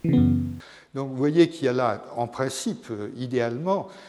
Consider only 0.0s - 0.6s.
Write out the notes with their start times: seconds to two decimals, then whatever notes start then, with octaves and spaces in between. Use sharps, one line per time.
0.04 E3
0.09 C#3
0.13 B3
0.18 F#2